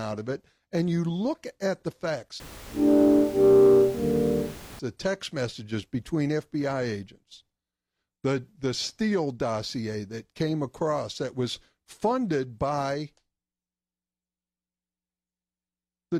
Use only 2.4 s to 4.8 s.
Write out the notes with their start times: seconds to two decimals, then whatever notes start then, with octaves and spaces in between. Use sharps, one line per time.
2.73 A2 A3 D4 G4
3.33 C3 G3 A#3 D4 G4
3.93 D#2 D3 G3 A#3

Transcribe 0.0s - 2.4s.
out of it and you look at the facts,